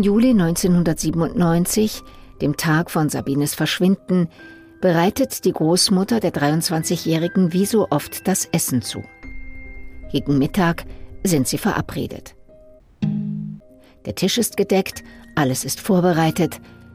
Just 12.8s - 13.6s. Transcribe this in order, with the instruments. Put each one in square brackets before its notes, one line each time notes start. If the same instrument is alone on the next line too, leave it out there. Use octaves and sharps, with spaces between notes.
[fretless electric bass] D#3 G#3